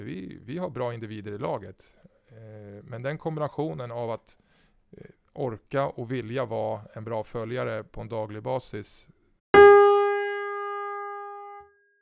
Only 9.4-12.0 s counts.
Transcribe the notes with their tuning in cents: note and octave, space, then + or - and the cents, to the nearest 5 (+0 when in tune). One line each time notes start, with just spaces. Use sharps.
G#4 -40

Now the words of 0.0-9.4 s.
Vi, vi har bra individer i laget. Eh, men den kombinationen av att eh, orka och vilja vara en bra följare på en daglig basis.